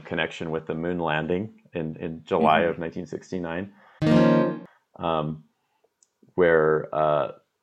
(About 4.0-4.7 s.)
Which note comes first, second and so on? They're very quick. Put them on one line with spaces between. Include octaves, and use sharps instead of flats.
D#3 A#3 F3 C#4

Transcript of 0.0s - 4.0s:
connection with the moon landing in, in July mm-hmm. of 1969